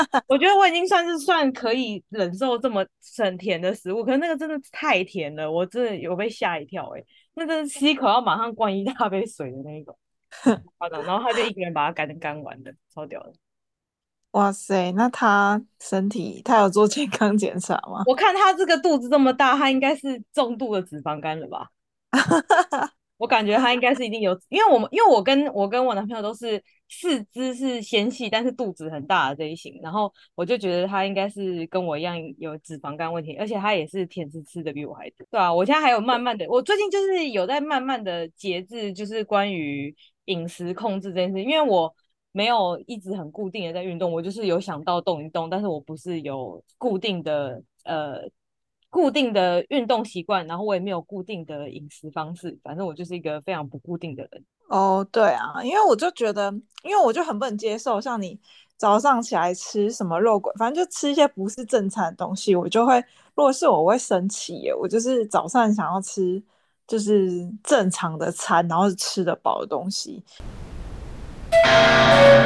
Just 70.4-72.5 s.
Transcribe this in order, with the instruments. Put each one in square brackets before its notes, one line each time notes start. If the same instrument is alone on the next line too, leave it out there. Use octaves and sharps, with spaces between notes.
[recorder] E5
[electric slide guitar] C3 A#3
[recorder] C#5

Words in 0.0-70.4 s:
我觉得我已经算是算可以忍受这么很甜的食物，可是那个真的太甜了，我真的有被吓一跳诶、欸，那个吸一口要马上灌一大杯水的那一种，好的，然后他就一个人把它干成干完的，超屌的。哇塞，那他身体他有做健康检查吗？我看他这个肚子这么大，他应该是重度的脂肪肝了吧？我感觉他应该是一定有，因为我们因为我跟我跟我男朋友都是四肢是纤细，但是肚子很大的这一型，然后我就觉得他应该是跟我一样有脂肪肝问题，而且他也是甜食吃的比我还多，对啊，我现在还有慢慢的，我最近就是有在慢慢的节制，就是关于饮食控制这件事，因为我没有一直很固定的在运动，我就是有想到动一动，但是我不是有固定的呃。固定的运动习惯，然后我也没有固定的饮食方式，反正我就是一个非常不固定的人。哦，对啊，因为我就觉得，因为我就很不能接受，像你早上起来吃什么肉桂，反正就吃一些不是正餐的东西，我就会，如果是我，我会生气耶。我就是早上想要吃就是正常的餐，然后是吃得饱的东西，